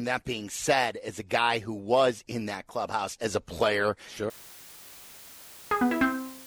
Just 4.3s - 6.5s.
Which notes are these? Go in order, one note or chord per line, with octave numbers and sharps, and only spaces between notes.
G#4
B3
E4
C4